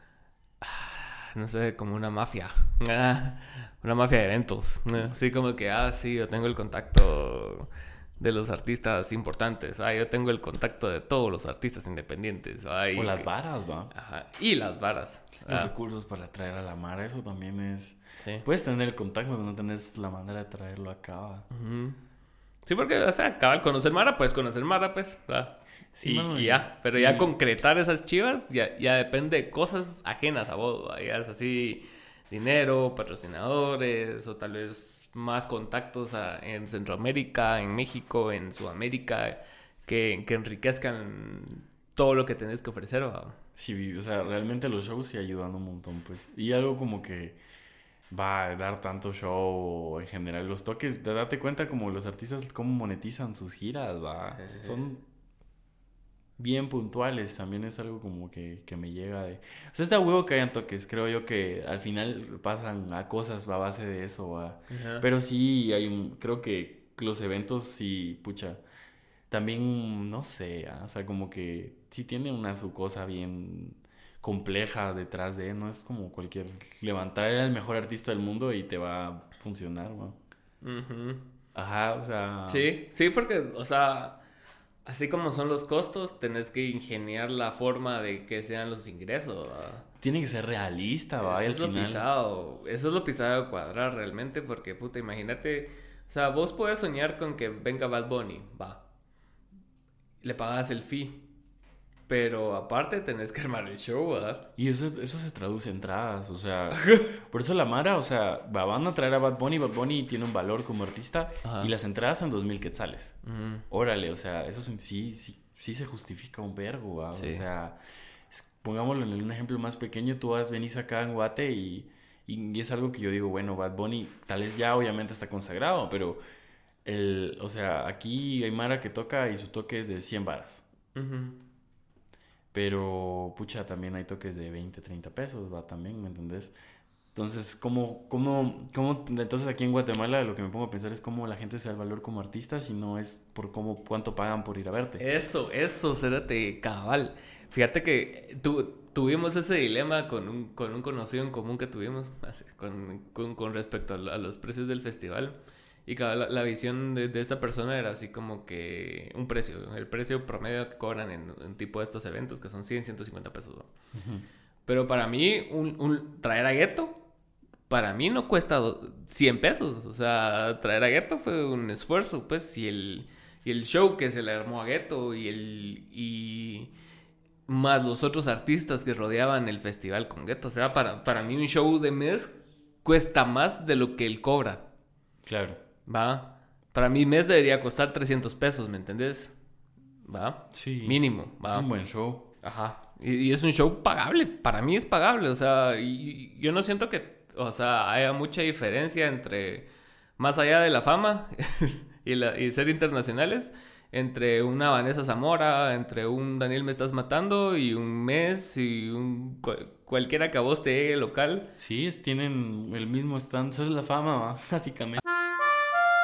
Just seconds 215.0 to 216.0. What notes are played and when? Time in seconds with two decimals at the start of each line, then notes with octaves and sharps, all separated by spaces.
215.06 F4
215.40 D5
215.74 F5